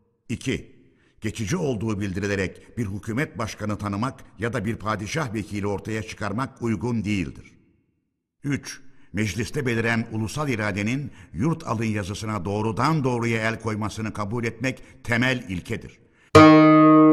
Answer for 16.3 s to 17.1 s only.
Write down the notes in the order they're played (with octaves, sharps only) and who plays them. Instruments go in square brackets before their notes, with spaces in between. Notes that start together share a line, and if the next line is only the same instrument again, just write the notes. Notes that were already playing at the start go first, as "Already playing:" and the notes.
[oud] D#3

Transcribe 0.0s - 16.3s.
2. Geçici olduğu bildirilerek bir hükümet başkanı tanımak ya da bir padişah vekili ortaya çıkarmak uygun değildir. 3. Mecliste beliren ulusal iradenin yurt alın yazısına doğrudan doğruya el koymasını kabul etmek temel ilkedir.